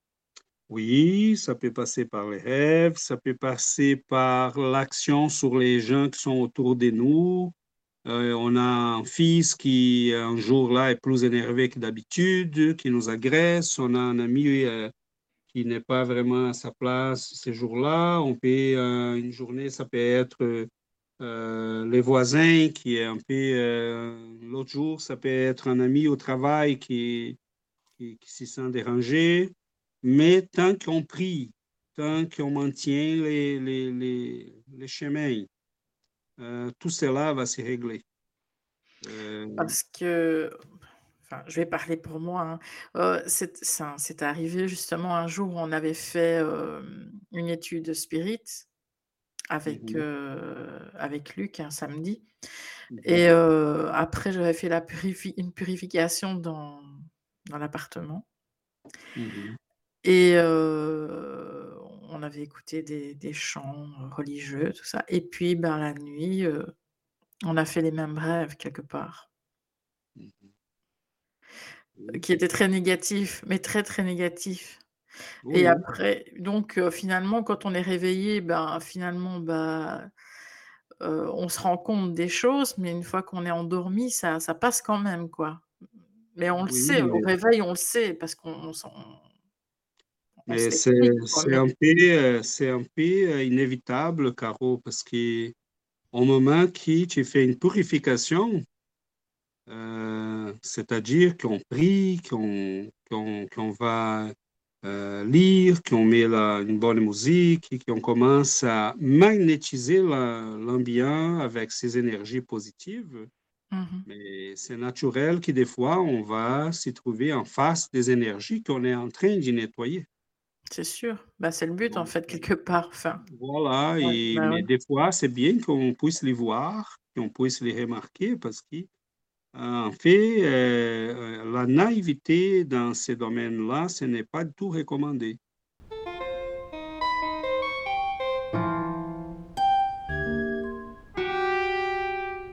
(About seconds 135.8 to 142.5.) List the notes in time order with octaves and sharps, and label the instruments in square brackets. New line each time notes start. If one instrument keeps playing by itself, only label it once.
[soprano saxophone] A4
F4
C5
D#4
B5
D#4
C5
C#6
G5
C5
[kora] E3 F3 F4
[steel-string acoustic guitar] G5
[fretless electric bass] D2 [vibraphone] D4 G4 E5 [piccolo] G#6
[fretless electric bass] A#3
[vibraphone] C6
[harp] F#4 [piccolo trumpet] G4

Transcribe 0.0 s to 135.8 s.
Oui, ça peut passer par les rêves, ça peut passer par l'action sur les gens qui sont autour de nous, euh, on a un fils qui, un jour-là, est plus énervé que d'habitude, qui nous agresse. On a un ami euh, qui n'est pas vraiment à sa place ces jours-là. On peut, euh, une journée, ça peut être les voisins qui est un peu... L'autre jour, ça peut être un ami au travail qui, qui, se sent dérangé. Mais tant qu'on prie, tant qu'on maintient les, les, les, chemins, tout cela va se régler. Euh, Parce que, enfin, je vais parler pour moi, hein. euh, c'est arrivé justement un jour où on avait fait une étude spirit avec, mmh avec Luc un samedi. Mmh Et après, j'avais fait la une purification dans, dans l'appartement. Mmh Et on avait écouté des, chants religieux, tout ça. Et puis, ben, la nuit, euh, on a fait les mêmes rêves quelque part. Mmh qui étaient très négatifs, mais très, très négatifs. Et après, donc, euh, finalement, quand on est réveillé, ben, finalement, ben, on se rend compte des choses, mais une fois qu'on est endormi, ça, ça passe quand même, quoi. Mais on le sait, au réveil, on le sait, parce qu'on mais c'est un peu, c'est un peu inévitable, Caro, parce que au moment que tu fais une purification, euh, c'est-à-dire qu'on prie, qu'on va euh, lire, qu'on met une bonne musique, qu'on commence à magnétiser l'ambiance avec ses énergies positives. Mm-hmm. Mais c'est naturel que des fois, on va s'y trouver en face des énergies qu'on est en train d'y nettoyer. C'est sûr. Bah, c'est le but, en fait, quelque part. Enfin, voilà. et, bah mais des fois, c'est bien qu'on puisse les voir, qu'on puisse les remarquer parce que en fait, euh, la naïveté dans ces domaines-là, ce n'est pas du tout recommandé.